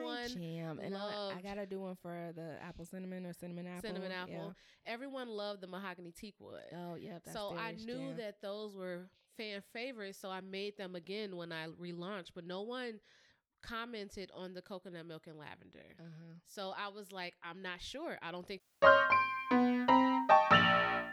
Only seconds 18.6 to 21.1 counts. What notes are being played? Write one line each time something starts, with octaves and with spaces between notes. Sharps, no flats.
C#5 D#5 C6 F6 G6
C6 D7
B3
C4 A#5 B5
D#5 G5 A5 C#6
A#1 E6 A6 F7 F#7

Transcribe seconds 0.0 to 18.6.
my jam, and I, I gotta do one for the apple cinnamon or cinnamon apple. cinnamon apple. Yeah. Everyone loved the mahogany teak wood. Oh yeah. That's so I knew jam. that those were fan favorites, so I made them again when I relaunched. But no one commented on the coconut milk and lavender. Uh-huh. So I was like, I'm not sure. I don't think